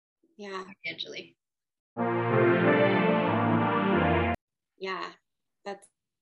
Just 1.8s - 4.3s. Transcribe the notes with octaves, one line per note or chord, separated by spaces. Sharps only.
A#2 F3 A#3
C3 F3 A3 C4 F4
A#2 G3 D4 A4 D5
F3 A3 D4
A2 E3 A#3
G3 A#3 D4
F2 E3 A#3 F4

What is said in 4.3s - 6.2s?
yeah that's